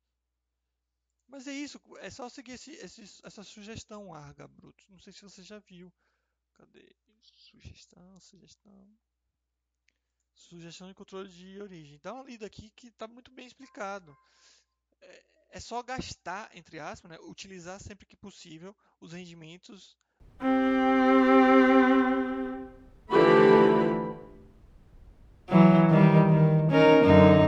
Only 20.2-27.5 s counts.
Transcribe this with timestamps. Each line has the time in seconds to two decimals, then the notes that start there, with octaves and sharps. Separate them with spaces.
20.41 C4 G4
23.11 D3 E3 F3 A3 G4 B5
25.49 E3 F#3
25.90 D#3 G3
26.30 D#3
26.70 C#4 D#4 A#4
27.04 F#2 D3 D#4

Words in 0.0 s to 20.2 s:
Mas é isso, é só seguir esse, esse, essa sugestão, Arga Brutus. Não sei se você já viu. Cadê? Sugestão, sugestão. Sugestão de controle de origem. Dá uma lida aqui que está muito bem explicado. É, é só gastar, entre aspas, né, utilizar sempre que possível os rendimentos